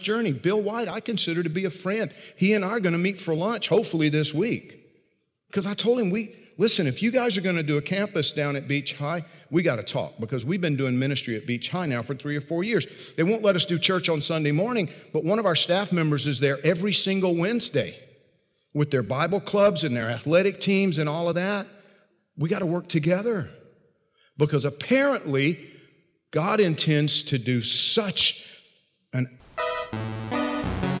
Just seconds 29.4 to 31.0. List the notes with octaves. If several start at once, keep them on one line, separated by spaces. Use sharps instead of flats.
B4 D#5 E5
A2
B3 D4 D#5
B1 F#2
C#3 F#3